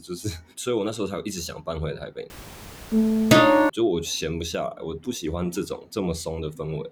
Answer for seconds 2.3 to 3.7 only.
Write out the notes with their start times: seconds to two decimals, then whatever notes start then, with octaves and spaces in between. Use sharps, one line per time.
2.92 A3
3.31 D4 D#4 F4 C#5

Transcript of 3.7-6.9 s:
就我闲不下来，我不喜欢这种这么松的氛围。